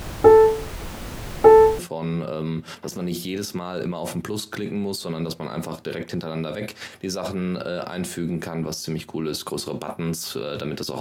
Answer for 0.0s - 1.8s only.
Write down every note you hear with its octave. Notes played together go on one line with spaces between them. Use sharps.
A4
A4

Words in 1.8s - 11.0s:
von, ähm, dass man nicht jedes Mal immer auf den Plus klicken muss, sondern dass man einfach direkt hintereinander weg die Sachen äh, einfügen kann, was ziemlich cool ist. Größere Buttons, äh, damit das auch